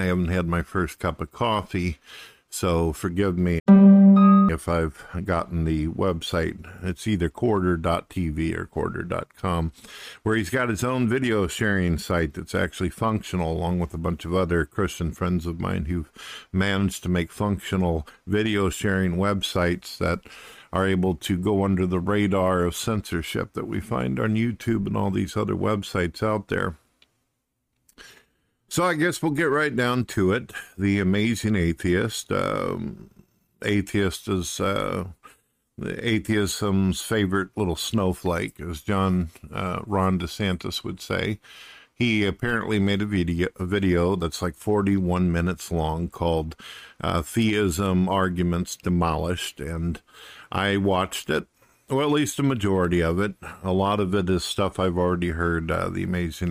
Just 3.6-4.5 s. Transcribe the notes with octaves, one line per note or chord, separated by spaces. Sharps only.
G3
D#6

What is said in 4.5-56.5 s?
if I've gotten the website. It's either quarter.tv or quarter.com, where he's got his own video sharing site that's actually functional, along with a bunch of other Christian friends of mine who've managed to make functional video sharing websites that are able to go under the radar of censorship that we find on YouTube and all these other websites out there. So I guess we'll get right down to it. The Amazing Atheist. Um, atheist is uh, atheism's favorite little snowflake, as John uh, Ron DeSantis would say. He apparently made a video, a video that's like 41 minutes long called uh, Theism Arguments Demolished. And I watched it. Well, at least a majority of it. A lot of it is stuff I've already heard uh, the amazing